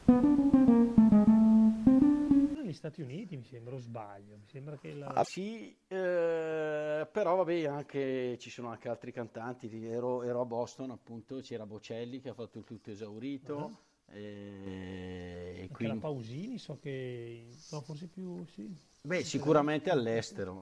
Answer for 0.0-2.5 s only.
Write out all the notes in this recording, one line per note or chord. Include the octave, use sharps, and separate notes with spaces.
B3
D4
C#4
C4
A#3
A3
G#3
A3
C4
D4
C#4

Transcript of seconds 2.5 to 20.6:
negli Stati Uniti, mi sembra, o sbaglio, mi sembra che la... Ah, sì, eh, però vabbè, anche, ci sono anche altri cantanti. Ero, ero a Boston, appunto, c'era Bocelli che ha fatto il tutto esaurito. e- e Anche quindi- la Pausini so che... No, forse più... Sì. Beh, sicuramente all'estero,